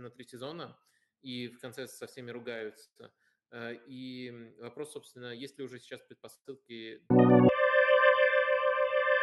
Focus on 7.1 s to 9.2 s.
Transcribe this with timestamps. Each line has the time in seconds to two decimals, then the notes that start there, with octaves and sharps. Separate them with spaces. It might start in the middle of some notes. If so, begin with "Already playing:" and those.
Already playing: B2 F#3 B3 D4
7.19 D#5
7.30 D5
7.39 C#5
7.49 C5 D5